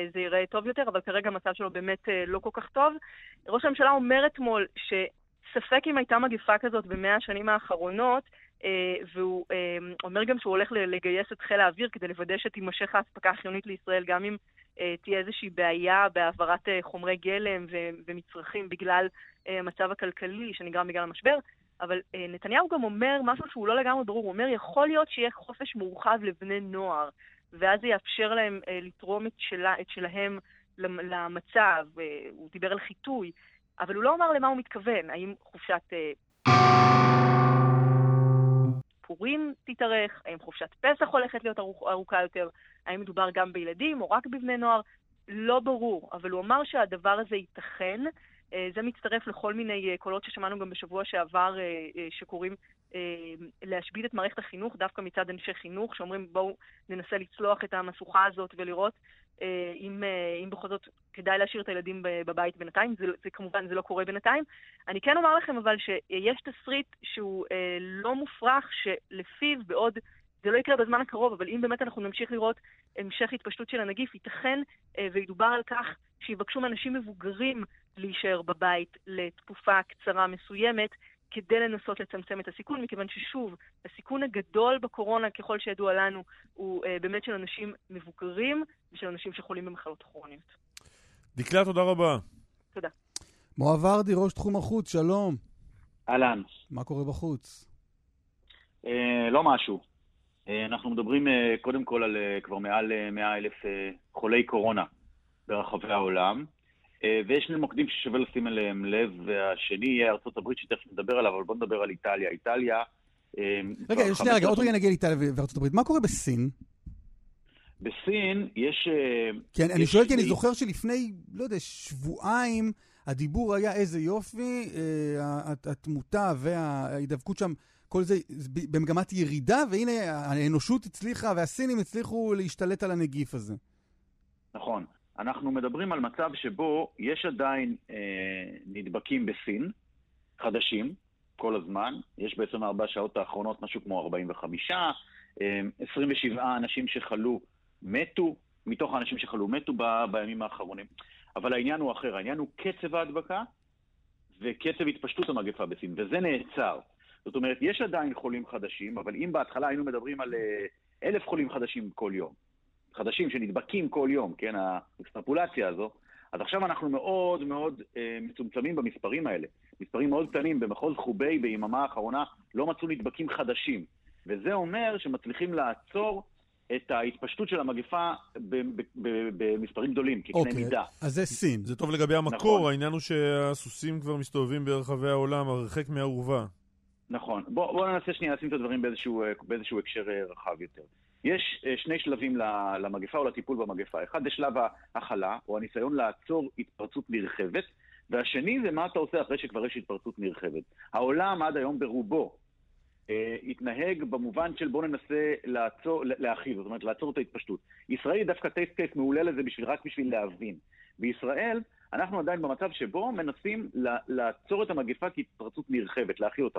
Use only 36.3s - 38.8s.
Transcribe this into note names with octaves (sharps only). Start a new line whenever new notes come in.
C3 F#4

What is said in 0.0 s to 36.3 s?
זה ייראה טוב יותר, אבל כרגע המצב שלו באמת לא כל כך טוב. ראש הממשלה אומר אתמול שספק אם הייתה מגיפה כזאת במאה השנים האחרונות, והוא אומר גם שהוא הולך לגייס את חיל האוויר כדי לוודא שתימשך האספקה החיונית לישראל, גם אם תהיה איזושהי בעיה בהעברת חומרי גלם ומצרכים בגלל המצב הכלכלי שנגרם בגלל המשבר. אבל אה, נתניהו גם אומר משהו שהוא לא לגמרי ברור, הוא אומר, יכול להיות שיהיה חופש מורחב לבני נוער, ואז זה יאפשר להם אה, לתרום את, שלה, את שלהם למצב, אה, הוא דיבר על חיטוי, אבל הוא לא אמר למה הוא מתכוון, האם חופשת אה,